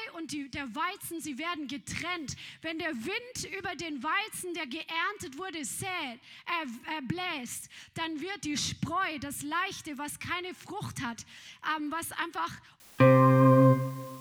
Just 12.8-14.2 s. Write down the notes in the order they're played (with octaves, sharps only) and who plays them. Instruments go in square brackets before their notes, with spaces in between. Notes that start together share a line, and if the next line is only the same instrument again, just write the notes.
[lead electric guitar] C3 [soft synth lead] C5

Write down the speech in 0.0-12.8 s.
und die, der Weizen, sie werden getrennt. Wenn der Wind über den Weizen, der geerntet wurde, sät, äh, äh, bläst, dann wird die Spreu, das Leichte, was keine Frucht hat, ähm, was einfach